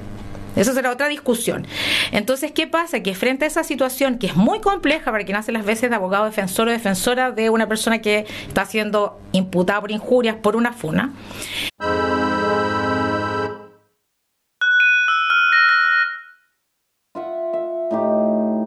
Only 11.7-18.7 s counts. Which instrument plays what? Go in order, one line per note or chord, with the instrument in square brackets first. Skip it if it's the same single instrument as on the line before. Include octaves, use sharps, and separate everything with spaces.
[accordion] F2 G#2 G#3 B5 E6 G6
[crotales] F#6
D#7
E6
F6
A#6
A#6
[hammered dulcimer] F4 E5 F#5
E5
A2 D#4 G4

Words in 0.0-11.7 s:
Esa será otra discusión. Entonces, ¿qué pasa? Que frente a esa situación que es muy compleja para quien hace las veces de abogado defensor o defensora de una persona que está siendo imputada por injurias por una funa,